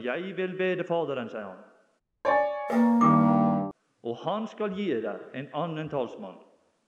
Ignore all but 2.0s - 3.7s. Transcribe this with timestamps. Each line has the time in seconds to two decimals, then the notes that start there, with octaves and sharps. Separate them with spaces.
2.25 C#5 D5 G#5
2.70 A#3 B4
3.01 G2 D#3 D6